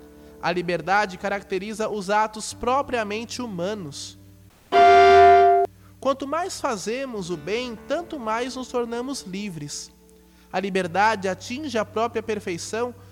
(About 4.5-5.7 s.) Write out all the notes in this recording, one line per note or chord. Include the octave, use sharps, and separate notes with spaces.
G4 F5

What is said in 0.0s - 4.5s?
A liberdade caracteriza os atos propriamente humanos.